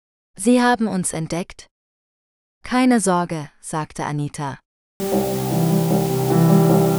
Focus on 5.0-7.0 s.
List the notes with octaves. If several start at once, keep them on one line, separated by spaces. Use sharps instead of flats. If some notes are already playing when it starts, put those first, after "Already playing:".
Already playing: G3
C2
C3
E3
G3
C2
C3
E3
G3
C2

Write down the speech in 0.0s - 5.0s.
Sie haben uns entdeckt? Keine Sorge, sagte Anita.